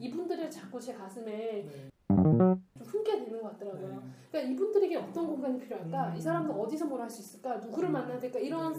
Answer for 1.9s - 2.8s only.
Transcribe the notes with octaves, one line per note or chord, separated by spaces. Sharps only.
G2
F#2
D#3
A#2
F#3